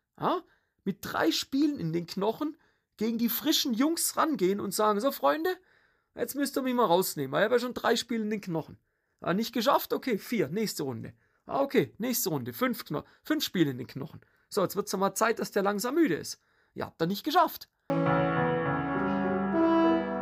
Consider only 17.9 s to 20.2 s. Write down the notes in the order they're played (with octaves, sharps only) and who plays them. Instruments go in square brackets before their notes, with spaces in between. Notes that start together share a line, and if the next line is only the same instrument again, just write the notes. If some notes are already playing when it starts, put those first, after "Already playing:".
Already playing: [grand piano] E3 [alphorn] C#4
[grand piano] D2
[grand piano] D2 [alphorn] B3
[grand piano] D2 [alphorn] C#4
[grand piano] G3
G3
[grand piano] G3 [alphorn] E4
[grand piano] B3